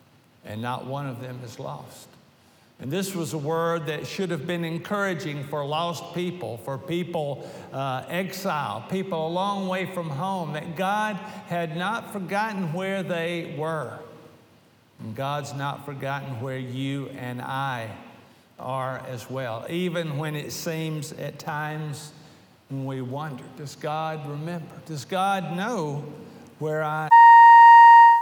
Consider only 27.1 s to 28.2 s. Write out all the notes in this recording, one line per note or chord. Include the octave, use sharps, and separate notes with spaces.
A#5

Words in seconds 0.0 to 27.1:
and not one of them is lost. And this was a word that should have been encouraging for lost people, for people uh, exiled, people a long way from home, that God had not forgotten where they were. And God's not forgotten where you and I are as well, even when it seems at times when we wonder, does God remember? Does God know where I